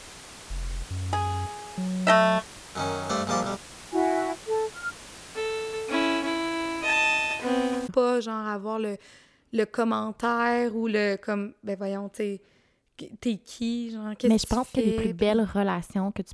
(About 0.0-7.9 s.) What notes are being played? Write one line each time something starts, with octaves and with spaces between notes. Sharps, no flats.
F1
F#2
G#4
F#3
A3 D#5 E5
F#2 D#3 C#4
G2 A3 C5 D5
A#1 G#2 F3 G3 A5 D6
B1 G3
E4 F#4 G#5
A4
F6
A4
C#4 E4
E4
D#5 A5
B3 C4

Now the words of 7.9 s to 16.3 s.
pas, genre, avoir le, le commentaire ou le, comme, ben voyons, tu t'es qui, genre, qu'est-ce Mais je pense que les plus puis- belles relations que tu